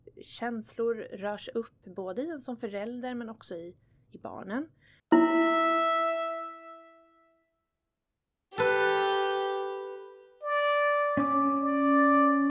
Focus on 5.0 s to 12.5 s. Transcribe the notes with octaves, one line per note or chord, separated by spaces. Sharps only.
E4 E5
G4 A4 B4
D5
C#4 D6
D5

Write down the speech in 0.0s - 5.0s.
känslor rörs upp både i en som förälder men också i, i barnen.